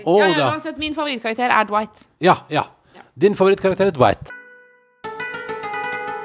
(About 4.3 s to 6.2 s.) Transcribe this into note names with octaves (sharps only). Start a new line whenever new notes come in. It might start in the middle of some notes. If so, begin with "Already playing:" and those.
Already playing: B4
A4
B4
A#4
A4
G#4
B4
B4
G#4
A4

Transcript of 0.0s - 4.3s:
Oh, ja, ja, uansett, min favorittkarakter er Dwight. ja, ja. Din favorittkarakter er Dwight.